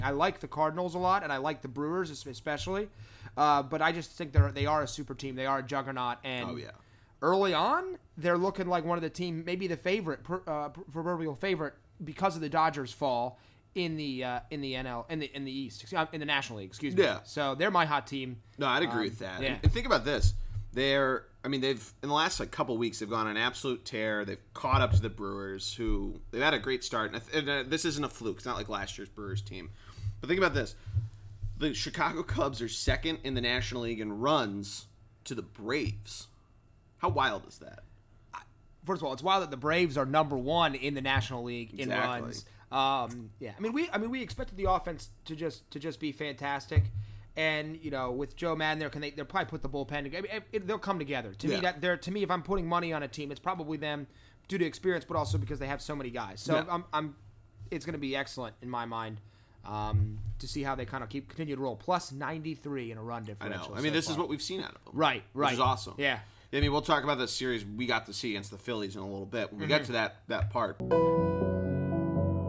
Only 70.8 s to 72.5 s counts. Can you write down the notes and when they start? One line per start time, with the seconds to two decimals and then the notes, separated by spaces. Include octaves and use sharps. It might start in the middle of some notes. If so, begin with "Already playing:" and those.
Already playing: B1
70.91 E3 B4
71.17 F#1
71.41 F#2
71.66 C#3
71.92 E3
72.16 F#1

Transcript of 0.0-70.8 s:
I like the Cardinals a lot, and I like the Brewers especially. Uh, but I just think they're they are a super team. They are a juggernaut. And Oh, yeah. early on, they're looking like one of the team, maybe the favorite, uh, proverbial favorite, because of the Dodgers' fall in the uh, in the NL in the in the East uh, in the National League. Excuse me. Yeah. So they're my hot team. No, I'd agree Um, with that. yeah. And, and think about this. They're, I mean, they've in the last like couple weeks they've gone on an absolute tear. They've caught up to the Brewers, who they've had a great start. And, th- and uh, this isn't a fluke. It's not like last year's Brewers team. But think about this: the Chicago Cubs are second in the National League in runs to the Braves. How wild is that? first of all, it's wild that the Braves are number one in the National League in Exactly. runs. Um, yeah, I mean we I mean we expected the offense to just to just be fantastic, and you know with Joe Maddon there, can they they'll probably put the bullpen together. I mean, it, they'll come together. To Yeah. me, that they're to me if I'm putting money on a team, it's probably them due to experience, but also because they have so many guys. So Yeah. I'm, I'm it's going to be excellent in my mind. Um, to see how they kind of keep continue to roll plus 93 in a run differential. I know. I mean, so this is what we've seen out of them. Right, Which right. is awesome. Yeah. I mean, we'll talk about the series we got to see against the Phillies in a little bit when we get to that that part.